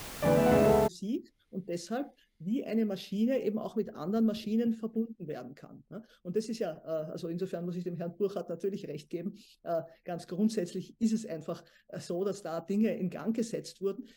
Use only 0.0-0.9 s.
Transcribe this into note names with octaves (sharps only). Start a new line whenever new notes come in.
D2 C#3 E3 B3 D5
E5
F#5
C#2 C#3 G#3 E5
A4